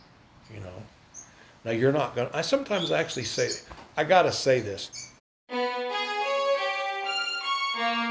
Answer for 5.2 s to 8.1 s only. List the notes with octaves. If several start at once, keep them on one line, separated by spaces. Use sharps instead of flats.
B3
G#4
C#5
G4
F6
C#6
A#3